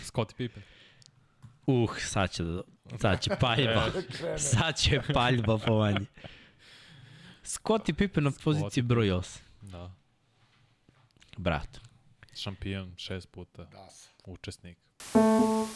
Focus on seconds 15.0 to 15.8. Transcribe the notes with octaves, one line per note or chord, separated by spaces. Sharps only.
A3
A3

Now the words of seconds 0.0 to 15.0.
Scottie Pippen. Uh, sad će, da, sad će paljba. sad će paljba po vanji. Scottie Pippen na poziciji broj 8. Da. Brat. Šampion šest puta. Da. Učesnik.